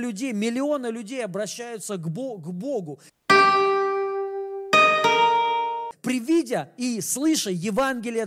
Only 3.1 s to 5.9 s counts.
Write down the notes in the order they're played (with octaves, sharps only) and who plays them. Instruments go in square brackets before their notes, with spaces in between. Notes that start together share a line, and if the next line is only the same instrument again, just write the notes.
[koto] G4
D#5
A#4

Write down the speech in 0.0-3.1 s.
людей, миллионы людей обращаются к Богу,